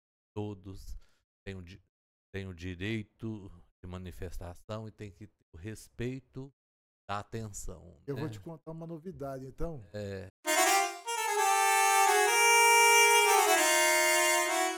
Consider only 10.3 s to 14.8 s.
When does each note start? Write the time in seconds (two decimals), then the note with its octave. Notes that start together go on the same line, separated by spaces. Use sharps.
10.47 D#4 F4
10.56 E4 F#4
10.66 F4 G4
11.07 A#4
11.17 A4
11.27 G#4
11.37 G4 A4
12.06 F#4 G#4
12.26 G#4 A#4
13.21 A#4
13.26 G4 A4
13.36 F#4 G#4
13.46 E4 F#4
13.56 D#4 F4
14.46 E4 F#4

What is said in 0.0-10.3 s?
Todos têm o, têm o direito de manifestação e tem que ter o respeito da atenção. Eu né? vou te contar uma novidade, então. É...